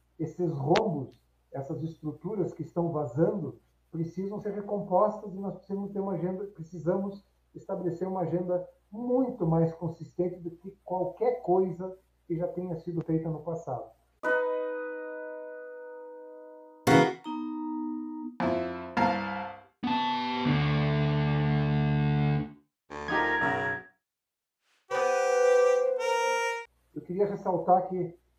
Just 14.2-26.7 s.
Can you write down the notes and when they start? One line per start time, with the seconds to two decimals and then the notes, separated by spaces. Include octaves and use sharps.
14.23 D#4 B4 D#5
16.87 C#3 E3 A#3 B3 F#4
17.24 B3 D#4 A#5
18.40 F2 E4
18.97 C2 G2 F5 A5 A#5
19.84 B3 A5
20.44 D2 D3
22.90 D2
23.08 F3 D#4 G4 A#4 G#6
23.41 B1 F#2 C#3
24.91 B3 G4 B4 C5
25.99 A#4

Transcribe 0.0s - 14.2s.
esses rombos, essas estruturas que estão vazando, precisam ser recompostas e nós precisamos ter uma agenda, precisamos estabelecer uma agenda muito mais consistente do que qualquer coisa que já tenha sido feita no passado.